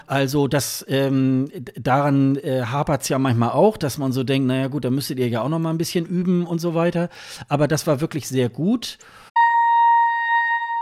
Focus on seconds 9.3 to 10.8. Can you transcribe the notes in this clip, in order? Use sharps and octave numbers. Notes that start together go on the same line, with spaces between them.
A#5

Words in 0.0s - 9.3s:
Also das ähm, daran äh, hapert es ja manchmal auch, dass man so denkt, naja gut, da müsstet ihr ja auch noch mal ein bisschen üben und so weiter. Aber das war wirklich sehr gut.